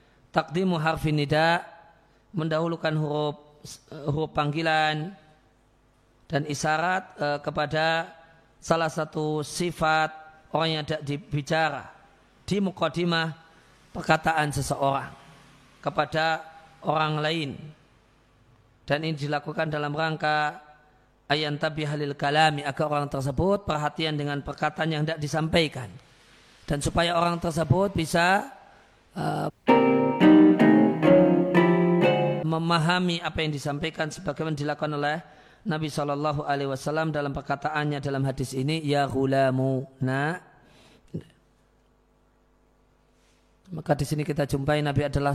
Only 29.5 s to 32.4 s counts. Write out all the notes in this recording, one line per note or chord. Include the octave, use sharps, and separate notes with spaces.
A#2 D3 C4 G4 A#4
F#3 G3 A#3 D#4 F#4 G4
D#2 A2 C3 E3 A3 D#4
D#3 F3 F#3 C#4
F3 E4 G4
D3 G#3 F#4 G#4 C5 F#5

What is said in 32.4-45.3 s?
memahami apa yang disampaikan sebagaimana dilakukan oleh Nabi Shallallahu Alaihi Wasallam dalam perkataannya dalam hadis ini ya hulamu na maka di sini kita jumpai Nabi adalah